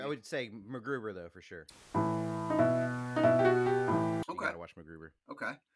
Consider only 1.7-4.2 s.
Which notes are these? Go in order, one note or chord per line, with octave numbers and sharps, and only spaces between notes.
A2 E3
D#4
B2 E4
D#4
B2 E4
G4
F#4
G4
A2 E3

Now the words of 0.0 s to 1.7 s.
I would say MacGruber though for sure.